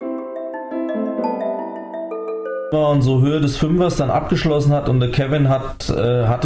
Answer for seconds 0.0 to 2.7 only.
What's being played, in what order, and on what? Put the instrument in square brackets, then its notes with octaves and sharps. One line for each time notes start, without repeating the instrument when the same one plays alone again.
[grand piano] C4 E4 [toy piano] G4
[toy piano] G4
E5
D#4
[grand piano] C4 E4 [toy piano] D#5
[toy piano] D#5
[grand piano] A3 C4
[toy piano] D#5
[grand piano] G3 B3
[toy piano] A5
E5
E4
E4
E5
A4
A4
C5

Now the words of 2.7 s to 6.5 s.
war und so Höhe des Fünfers dann abgeschlossen hat und der Kevin hat, äh, hat